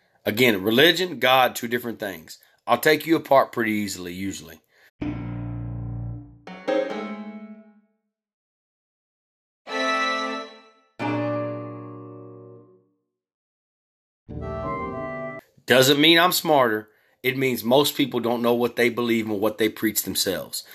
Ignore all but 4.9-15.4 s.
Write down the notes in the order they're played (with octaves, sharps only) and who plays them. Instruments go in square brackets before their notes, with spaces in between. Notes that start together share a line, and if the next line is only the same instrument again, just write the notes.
[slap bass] A#1 D3 D4
[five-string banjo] F#3
D#4 G4 G#4 C5 C#5
G#3 A3
[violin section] A3 C4 D5 E5 E6 B6
[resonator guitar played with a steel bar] A#2 F#3 D4 G#4
[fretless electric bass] A#1 D#2 D3
[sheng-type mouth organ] A3 G4 E5
[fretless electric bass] C2 D#3 C#4 [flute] C6
[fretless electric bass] F2 A#3 C4 [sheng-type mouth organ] G4
[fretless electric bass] B2 D3 [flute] E5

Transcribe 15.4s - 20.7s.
Doesn't mean I'm smarter. It means most people don't know what they believe and what they preach themselves.